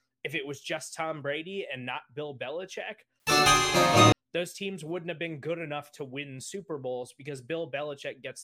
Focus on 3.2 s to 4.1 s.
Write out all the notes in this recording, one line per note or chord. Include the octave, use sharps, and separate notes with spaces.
D4 F#4 A4 A5
G#4 G5 G#5 C6
F3 C#4 D#4
A1 F#2 D#3 D#4 F4 D#6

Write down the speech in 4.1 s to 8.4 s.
those teams wouldn't have been good enough to win Super Bowls because Bill Belichick gets